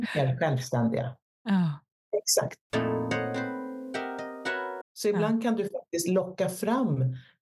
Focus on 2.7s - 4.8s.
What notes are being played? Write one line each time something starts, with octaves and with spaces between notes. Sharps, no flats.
F2 A#2 A3 D#4 E4
C5 C#5 D#5 F#5
C4 B4 C5
G4 A#4 D#5 E5 F#5 G5
D#5
F#4 A#4 B4 C#5 E5 F#5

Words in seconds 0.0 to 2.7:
mer självständiga. Ja. Exakt.